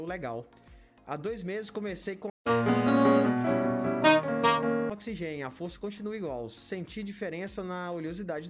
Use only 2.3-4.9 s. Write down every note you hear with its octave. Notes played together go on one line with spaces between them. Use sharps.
A#2 A#3
G#3 B3
A#2 C#4
G#3 B3
B2
G3 C#4 E4
B2
G3 C#4 E4
D#3 D#4
A#3 C#4
D#3 A#3
A#3 C#4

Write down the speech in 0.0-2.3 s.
legal. Há dois meses comecei com